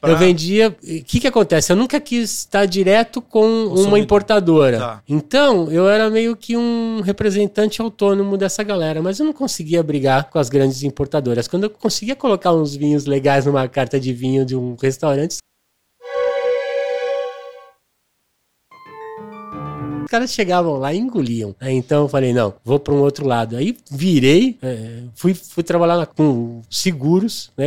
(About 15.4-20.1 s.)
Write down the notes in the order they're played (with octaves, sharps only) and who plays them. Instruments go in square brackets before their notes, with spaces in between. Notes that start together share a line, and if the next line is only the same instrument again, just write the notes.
[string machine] B4 C#5 G5 C#6 B6
[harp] C6
A4
A#6
G#3
D6
D2
D4
B2
B3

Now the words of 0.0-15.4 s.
Pra... Eu vendia. O que que acontece? Eu nunca quis estar direto com uma importadora. Tá. Então, eu era meio que um representante autônomo dessa galera, mas eu não conseguia brigar com as grandes importadoras. Quando eu conseguia colocar uns vinhos legais numa carta de vinho de um restaurante, os